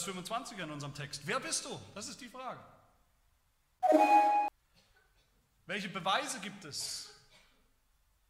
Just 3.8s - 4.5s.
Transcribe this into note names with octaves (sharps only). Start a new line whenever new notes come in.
F#5
D#5
D#4
G#5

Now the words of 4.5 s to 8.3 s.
Welche Beweise gibt es,